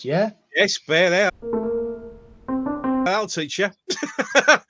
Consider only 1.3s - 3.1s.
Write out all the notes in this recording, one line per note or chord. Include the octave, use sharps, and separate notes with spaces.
A#3
A3
A#3
C4
D4
C4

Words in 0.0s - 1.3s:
Yeah. Yes, bear there.